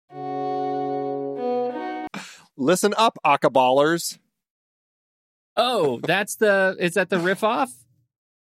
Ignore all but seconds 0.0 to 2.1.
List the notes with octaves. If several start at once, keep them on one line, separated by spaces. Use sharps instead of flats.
C#3 F#4
B3
D#4 F#4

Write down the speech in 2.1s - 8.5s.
Listen up, Aca ballers. oh, that's the. Is that the riff off